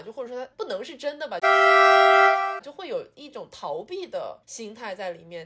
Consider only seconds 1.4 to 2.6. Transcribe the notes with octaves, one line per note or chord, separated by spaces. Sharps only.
G4 E5 F5 G5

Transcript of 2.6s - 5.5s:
就会有一种逃避的心态在里面。